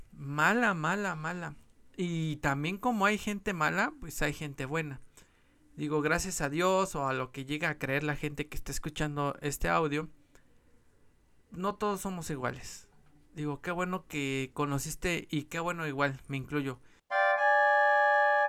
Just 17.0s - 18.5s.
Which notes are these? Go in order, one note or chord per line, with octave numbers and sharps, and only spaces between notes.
D5 F5 G5 C6
D5 G#5